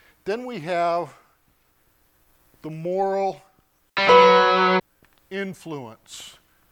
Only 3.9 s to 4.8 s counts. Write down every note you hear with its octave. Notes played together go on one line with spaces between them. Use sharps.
G3
F#3 B4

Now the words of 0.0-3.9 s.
Then we have the moral